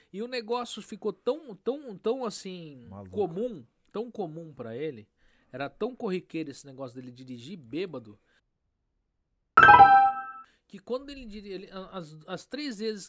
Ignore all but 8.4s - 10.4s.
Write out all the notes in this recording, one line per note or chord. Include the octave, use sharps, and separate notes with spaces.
E6
G6
G#5
B5
G5